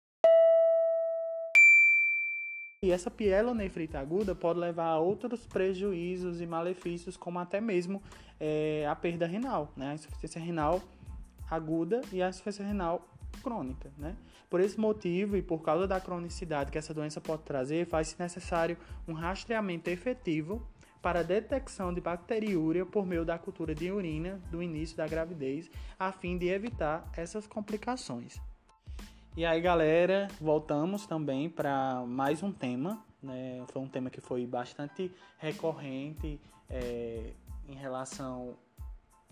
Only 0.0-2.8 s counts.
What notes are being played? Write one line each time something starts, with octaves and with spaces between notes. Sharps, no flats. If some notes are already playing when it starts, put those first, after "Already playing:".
E5
D7